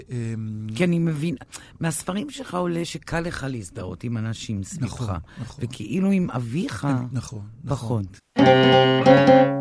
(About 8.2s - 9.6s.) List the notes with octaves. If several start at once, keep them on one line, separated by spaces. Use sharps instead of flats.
C3 C#4
C4
B3
C4
C#3 C4
C#4
C4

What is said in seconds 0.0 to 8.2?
כי אני מבין, מהספרים שלך עולה שקל לך להזדהות עם אנשים סביבך. נכון, נכון. וכאילו עם אביך, כן, נכון, פחות.